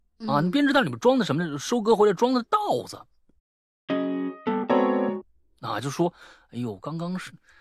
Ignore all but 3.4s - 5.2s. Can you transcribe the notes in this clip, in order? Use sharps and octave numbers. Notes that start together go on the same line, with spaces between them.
F#3 C#4 G#4 D#5
G3 A#3 B3 A4
G#3 B3 C4 F#4 A4 C#5 D5 A#5